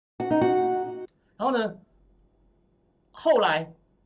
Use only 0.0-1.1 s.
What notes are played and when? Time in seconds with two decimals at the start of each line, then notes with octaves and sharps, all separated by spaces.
0.20 F#4
0.31 D#4
0.41 F#4